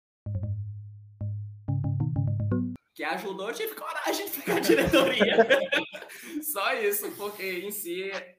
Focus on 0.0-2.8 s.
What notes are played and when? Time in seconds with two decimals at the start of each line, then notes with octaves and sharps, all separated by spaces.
0.26 G#2
0.35 F#2
0.43 G#2
1.21 G#2
1.68 G#2 C#3
1.84 G#2 C#3
2.00 B2 D#3
2.16 G#2 C#3
2.28 G#2
2.40 G#2
2.52 F#3 B3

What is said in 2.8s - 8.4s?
Que ajudou, eu tive coragem de a diretoria. Só isso, porque em si